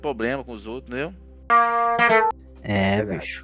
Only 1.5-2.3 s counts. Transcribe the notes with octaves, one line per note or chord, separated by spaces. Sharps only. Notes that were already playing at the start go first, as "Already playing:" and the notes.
Already playing: A#3
A#3
A3